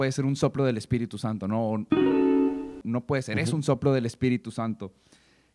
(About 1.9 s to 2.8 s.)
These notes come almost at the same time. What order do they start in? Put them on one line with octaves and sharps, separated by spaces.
D#4 F#4 C#4 A#4 A4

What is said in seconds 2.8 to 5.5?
no puede ser, es un soplo del Espíritu Santo.